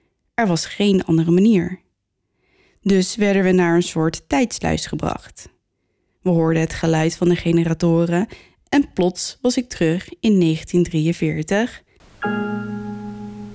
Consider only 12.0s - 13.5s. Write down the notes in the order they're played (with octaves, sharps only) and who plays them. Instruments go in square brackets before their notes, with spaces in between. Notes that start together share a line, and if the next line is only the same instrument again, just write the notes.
[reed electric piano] A#2 G#3 G#4 G#5 F6 G#6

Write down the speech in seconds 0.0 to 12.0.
Er was geen andere manier. Dus werden we naar een soort tijdsluis gebracht. We hoorden het geluid van de generatoren en plots was ik terug in 1943